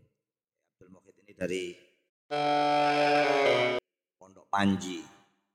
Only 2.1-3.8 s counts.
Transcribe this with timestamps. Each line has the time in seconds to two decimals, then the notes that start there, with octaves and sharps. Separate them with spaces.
2.31 D3
3.14 D3
3.22 C#3
3.45 B2